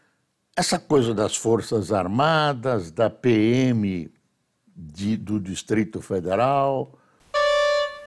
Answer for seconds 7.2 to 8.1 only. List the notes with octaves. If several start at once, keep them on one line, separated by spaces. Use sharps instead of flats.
C#5 D5